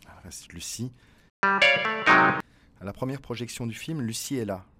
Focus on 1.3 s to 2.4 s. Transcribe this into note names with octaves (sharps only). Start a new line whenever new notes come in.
G3
C#5 D5 F5
A3
C3 F#3 G#3 D#4 A#4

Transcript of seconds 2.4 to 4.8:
À la première projection du film, Lucie est là.